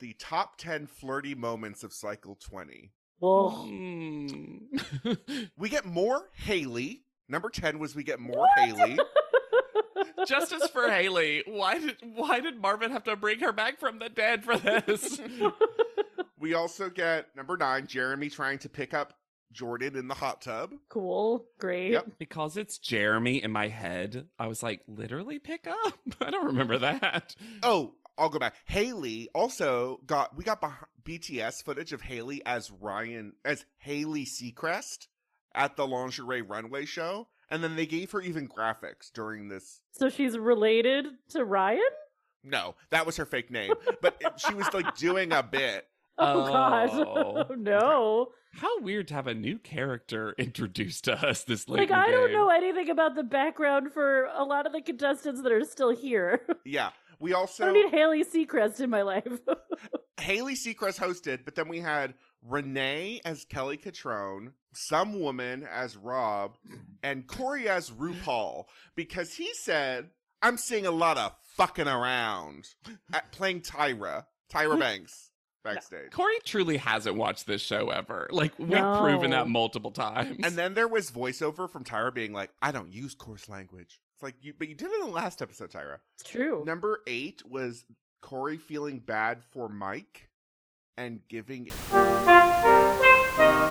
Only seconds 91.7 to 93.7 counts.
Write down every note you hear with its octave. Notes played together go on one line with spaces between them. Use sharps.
A#2 G3 A#3 G4
F4
C3 G3 C4 A#4
C5
C3 D#3 A#3 D#5